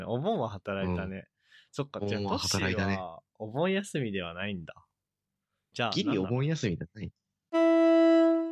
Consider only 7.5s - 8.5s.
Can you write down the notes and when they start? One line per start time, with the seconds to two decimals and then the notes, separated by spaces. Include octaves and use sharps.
7.54 E4